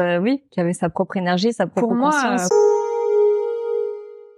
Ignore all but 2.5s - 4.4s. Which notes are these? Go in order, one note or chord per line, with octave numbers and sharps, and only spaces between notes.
G#4 A#4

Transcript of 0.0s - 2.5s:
euh, oui, qui avait sa propre énergie, sa propre Pour moi, conscience.